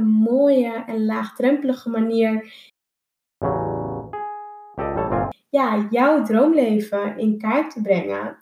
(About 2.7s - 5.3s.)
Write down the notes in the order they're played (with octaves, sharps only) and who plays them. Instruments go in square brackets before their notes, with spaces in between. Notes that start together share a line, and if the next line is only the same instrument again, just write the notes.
[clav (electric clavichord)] A1 E2 C#3 F#3
G#4
C#2 G4 A4 D5 D#5
A1 G3 A4 C#5 A5
G1 A#2 C4 F4 A#4 G#5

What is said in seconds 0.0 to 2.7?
mooie en laagdrempelige manier,